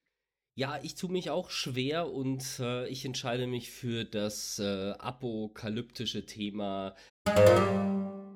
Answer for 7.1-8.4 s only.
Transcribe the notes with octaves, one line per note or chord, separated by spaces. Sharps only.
G#3
G#2
A#2
G3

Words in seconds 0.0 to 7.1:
Ja, ich tue mich auch schwer und äh, ich entscheide mich für das äh, apokalyptische Thema